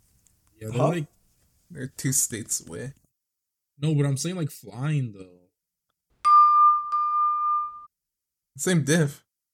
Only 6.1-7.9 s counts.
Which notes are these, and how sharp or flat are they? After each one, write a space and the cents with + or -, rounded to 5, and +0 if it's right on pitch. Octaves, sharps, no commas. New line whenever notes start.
D6 +35
D6 +40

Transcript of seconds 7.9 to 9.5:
Same diff.